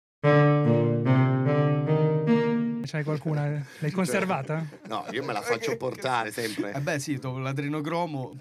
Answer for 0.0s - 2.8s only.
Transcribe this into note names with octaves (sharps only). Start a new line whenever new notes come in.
D3
A#2
C3
D3
D#3
A#3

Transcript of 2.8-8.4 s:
C'hai qualcuna? L'hai conservata? No, io me la faccio portare sempre. Eh beh, sì, dopo l'adrenocromo.